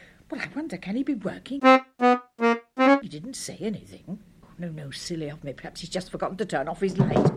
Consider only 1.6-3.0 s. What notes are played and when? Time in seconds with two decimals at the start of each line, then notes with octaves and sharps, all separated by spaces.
1.64 C4
2.01 B3
2.41 A#3
2.79 C4
2.86 C#4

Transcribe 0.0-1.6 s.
Well, I wonder, can he be working?